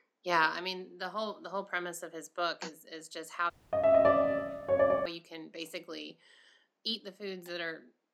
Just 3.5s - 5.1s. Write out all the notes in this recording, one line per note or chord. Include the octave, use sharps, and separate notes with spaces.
D#5
E5
D#5
D5
C#5
D5
D5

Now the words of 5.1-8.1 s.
you can basically eat the foods that are